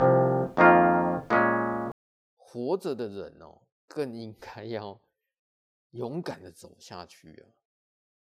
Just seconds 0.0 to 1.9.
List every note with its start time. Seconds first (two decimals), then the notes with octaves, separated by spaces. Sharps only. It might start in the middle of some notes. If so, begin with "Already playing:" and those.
Already playing: C2 C3 F3
0.57 F2 D#3 A#3 F4
1.30 A#2 G#3 C#4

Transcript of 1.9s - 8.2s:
活着的人哦，更应该要勇敢的走下去啊！